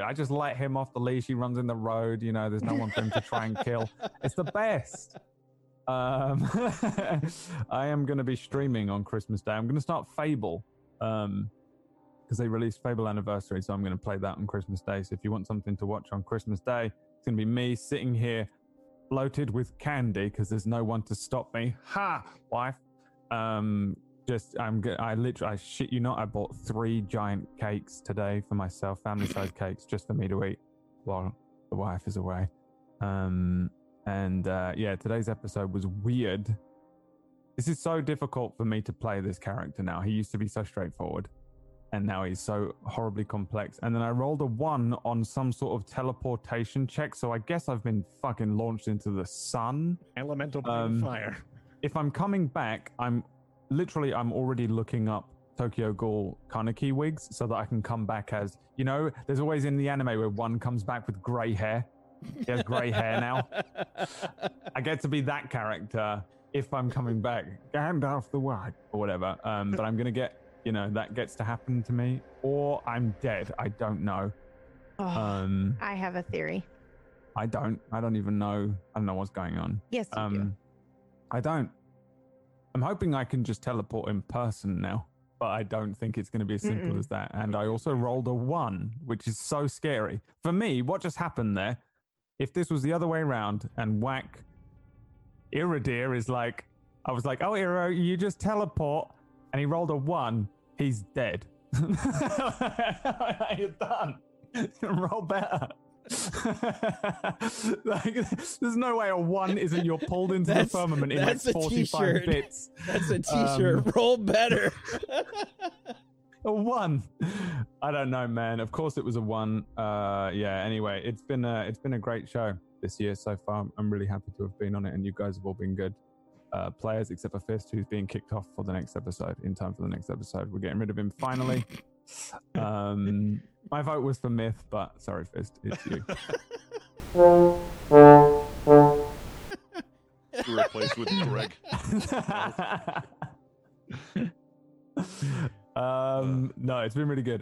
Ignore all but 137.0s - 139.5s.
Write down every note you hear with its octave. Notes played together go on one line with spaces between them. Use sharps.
F3
D3
D3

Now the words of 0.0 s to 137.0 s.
I just let him off the leash. He runs in the road. You know, there's no one for him to try and kill. It's the best. Um, I am going to be streaming on Christmas Day. I'm going to start Fable um, because they released Fable Anniversary. So I'm going to play that on Christmas Day. So if you want something to watch on Christmas Day, it's going to be me sitting here bloated with candy because there's no one to stop me. Ha, wife. Um, just I'm. I literally. I shit you not. I bought three giant cakes today for myself, family size cakes, just for me to eat while the wife is away. Um, and uh, yeah, today's episode was weird. This is so difficult for me to play this character now. He used to be so straightforward, and now he's so horribly complex. And then I rolled a one on some sort of teleportation check, so I guess I've been fucking launched into the sun. Elemental Um, fire. If I'm coming back, I'm literally I'm already looking up Tokyo Ghoul Kaneki wigs so that I can come back as you know. There's always in the anime where one comes back with grey hair. He has grey hair now. I get to be that character if I'm coming back, Gandalf the White or whatever. Um, but I'm gonna get you know that gets to happen to me, or I'm dead. I don't know. Oh, Um, I have a theory. I don't. I don't even know. I don't know what's going on. Yes, you um, do. I don't. I'm hoping I can just teleport in person now, but I don't think it's going to be as simple Mm-mm. as that. And I also rolled a one, which is so scary. For me, what just happened there? If this was the other way around and whack, Iridir is like, I was like, oh, Iro, you just teleport. And he rolled a one, he's dead. You're done. Roll better. like, there's no way a one isn't you're pulled into That's- the firmament in like that's a 45 t-shirt. bits. That's a t-shirt. Um, Roll better. a one. I don't know, man. Of course, it was a one. Uh, yeah. Anyway, it's been a it's been a great show this year so far. I'm really happy to have been on it, and you guys have all been good uh, players, except for Fist, who's being kicked off for the next episode. In time for the next episode, we're getting rid of him finally. um, my vote was for Myth, but sorry, Fist, it's you.